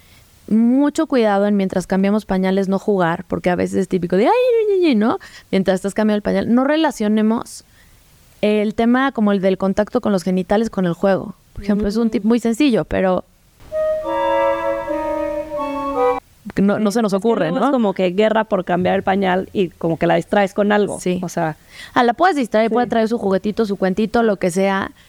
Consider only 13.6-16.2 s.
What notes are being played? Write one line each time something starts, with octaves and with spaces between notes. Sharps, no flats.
D#5
E4 C#5 A#5 D6
D#4 D5
C#4 A5 C#6
B4 G5 D#6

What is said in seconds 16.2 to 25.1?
no, no se nos ocurre, ¿no? Es como que guerra por cambiar el pañal y como que la distraes con algo. Sí. O sea. Ah, la puedes distraer, puede traer su juguetito, su cuentito, lo que sea.